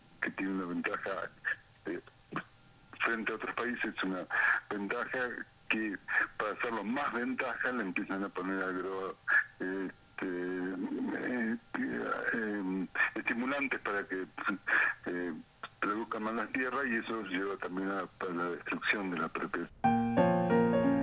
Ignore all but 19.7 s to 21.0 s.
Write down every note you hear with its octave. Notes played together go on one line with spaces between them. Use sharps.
A#2 G5
F3 C#5
A#2 A#4
C#5
C#4